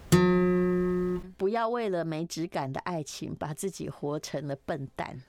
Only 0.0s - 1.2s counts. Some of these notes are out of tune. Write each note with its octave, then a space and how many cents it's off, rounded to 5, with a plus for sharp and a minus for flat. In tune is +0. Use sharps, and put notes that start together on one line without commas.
F#3 -45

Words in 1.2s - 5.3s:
不要为了没质感的爱情，把自己活成了笨蛋。